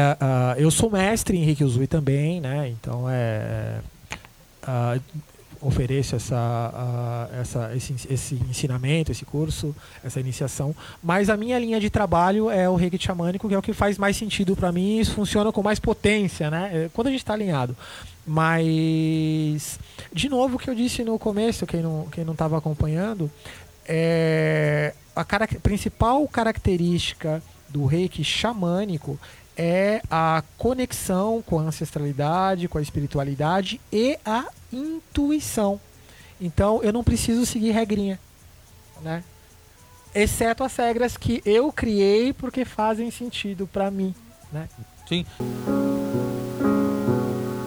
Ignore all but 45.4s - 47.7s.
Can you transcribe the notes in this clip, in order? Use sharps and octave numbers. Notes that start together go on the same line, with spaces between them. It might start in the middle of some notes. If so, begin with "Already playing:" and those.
Already playing: B2 G#3
G#3 C#4
B2
G#3 C#4
B2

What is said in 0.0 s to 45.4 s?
ah, eu sou mestre em Reiki Usui também, né? Então é. ah, ofereço essa, ah, essa, esse, esse ensinamento, esse curso, essa iniciação. Mas a minha linha de trabalho é o Reiki xamânico, que é o que faz mais sentido para mim e isso funciona com mais potência, né? É, Quando a gente está alinhado. Mas, de novo, o que eu disse no começo, quem não quem não estava acompanhando, é a cara- principal característica do reiki xamânico é a conexão com a ancestralidade, com a espiritualidade e a intuição. Então eu não preciso seguir regrinha, né? Exceto as regras que eu criei porque fazem sentido para mim, né? Sim.